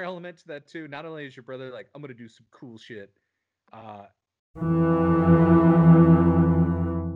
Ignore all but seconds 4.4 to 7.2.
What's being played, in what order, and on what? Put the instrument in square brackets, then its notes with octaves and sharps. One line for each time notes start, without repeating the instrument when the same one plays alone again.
[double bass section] F2 E3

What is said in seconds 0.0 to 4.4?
element to that too. Not only is your brother like I'm gonna do some cool shit uh,